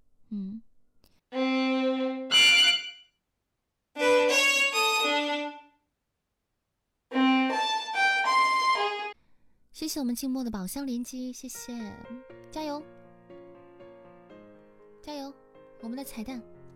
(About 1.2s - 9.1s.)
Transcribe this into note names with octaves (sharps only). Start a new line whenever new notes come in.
C4
F5 F#6 D7
D4 B4
C#5
A4 D#6
D4
C4
A5
G5
C6
G#4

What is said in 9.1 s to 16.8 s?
谢谢我们静默的宝箱连击，谢谢，加油，加油，我们的彩蛋